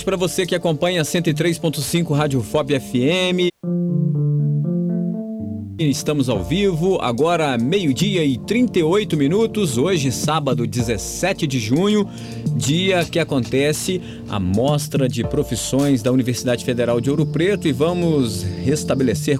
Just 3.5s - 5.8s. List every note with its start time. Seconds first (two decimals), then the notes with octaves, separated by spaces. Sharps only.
3.63 F3
3.89 D3
4.15 D3
4.39 A3
4.64 F3
4.90 A3
5.14 A3
5.40 G2